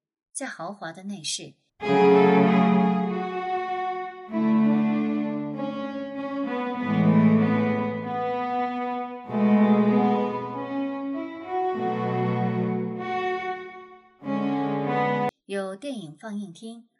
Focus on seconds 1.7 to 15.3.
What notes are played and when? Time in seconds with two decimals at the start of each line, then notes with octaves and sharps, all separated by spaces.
1.82 C#3 F#3 A3 G#4
2.14 A4
2.45 G#4
2.76 G#4
3.06 F#4
4.30 D3 A3 E4
4.61 D4
5.54 C#4
6.16 C#4
6.48 B3
6.79 A2 E3 G#3 B3
7.09 A3
7.41 B3
8.03 B3
9.27 B2 G#3 A3
9.89 B3
10.50 C#4
11.13 E4
11.44 F#4
11.75 B2 F#3 A3
12.99 F#4
14.23 D3 G#3 C#4
14.85 B3